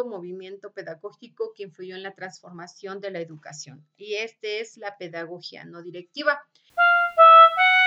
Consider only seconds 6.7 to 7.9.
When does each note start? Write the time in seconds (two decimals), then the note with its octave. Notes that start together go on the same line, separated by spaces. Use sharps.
6.77 F5
7.17 E5
7.56 F#5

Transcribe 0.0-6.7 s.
movimiento pedagógico que influyó en la transformación de la educación, y este es la pedagogía no directiva.